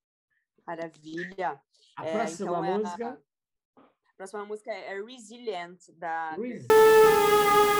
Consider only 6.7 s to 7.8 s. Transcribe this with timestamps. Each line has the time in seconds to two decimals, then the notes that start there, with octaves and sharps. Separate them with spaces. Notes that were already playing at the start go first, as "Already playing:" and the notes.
Already playing: A4
7.08 G#4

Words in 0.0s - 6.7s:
Maravilha! A é, próxima então é música próxima música é Resilient, da, Resilient.